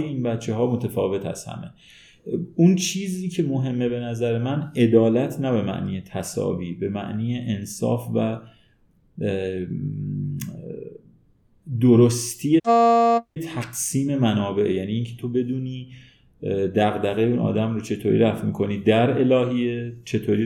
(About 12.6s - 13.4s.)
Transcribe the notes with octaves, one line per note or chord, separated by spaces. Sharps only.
A#3